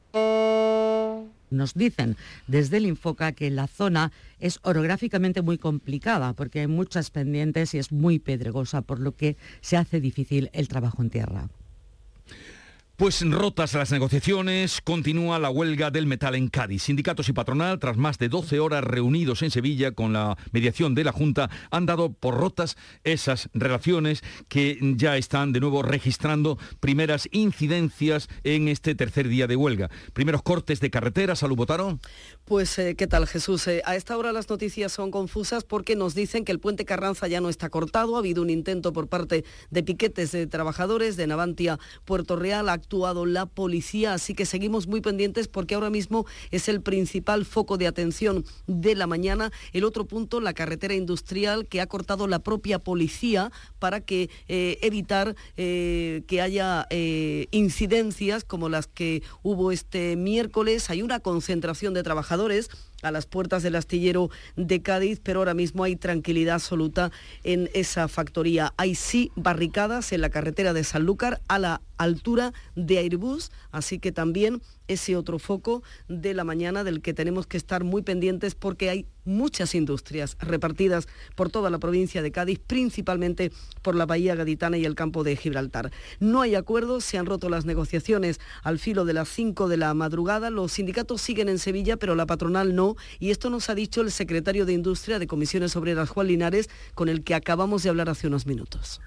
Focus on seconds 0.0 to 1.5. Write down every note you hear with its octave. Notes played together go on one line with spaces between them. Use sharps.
A3